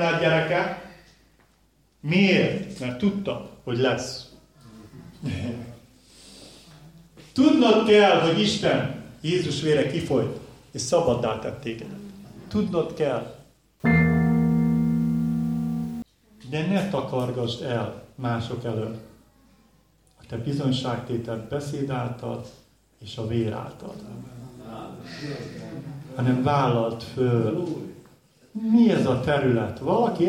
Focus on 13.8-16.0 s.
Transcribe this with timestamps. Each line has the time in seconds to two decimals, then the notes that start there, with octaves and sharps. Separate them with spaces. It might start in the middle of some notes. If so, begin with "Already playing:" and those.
13.84 E2 A#3 A6 C7